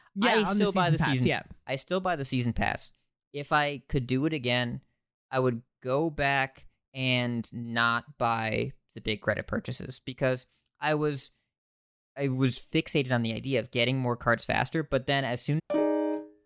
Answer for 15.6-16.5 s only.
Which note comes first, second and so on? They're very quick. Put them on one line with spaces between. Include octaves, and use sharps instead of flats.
D5 D#4 G#4